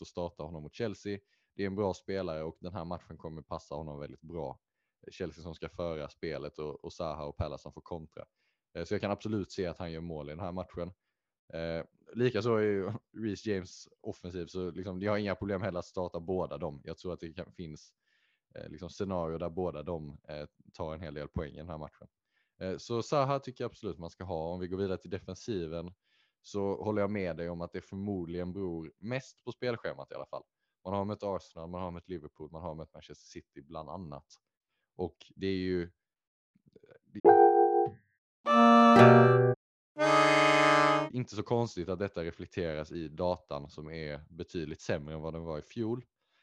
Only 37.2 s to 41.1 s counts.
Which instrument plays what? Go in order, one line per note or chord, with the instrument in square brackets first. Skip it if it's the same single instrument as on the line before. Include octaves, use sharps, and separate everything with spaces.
[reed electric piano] F4 G#4 A#4 F#5 G5
[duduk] A#3 [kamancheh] D5 E6
[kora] B2 G4
[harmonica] D3 D#4 G#4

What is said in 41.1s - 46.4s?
är inte så konstigt att detta reflekteras i datan som är betydligt sämre än vad den var i fjol.